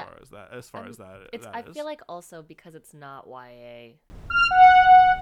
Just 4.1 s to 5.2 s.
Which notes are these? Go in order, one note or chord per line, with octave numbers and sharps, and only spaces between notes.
F6
F#5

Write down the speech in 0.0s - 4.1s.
far as that as far I'm- as that. It's. that I is. feel like also because it's not YA,